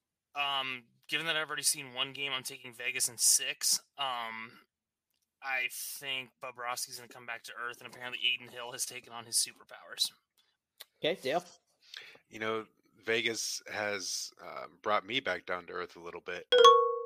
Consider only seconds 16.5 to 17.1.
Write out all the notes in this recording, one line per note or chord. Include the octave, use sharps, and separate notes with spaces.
B4
A#4
C#6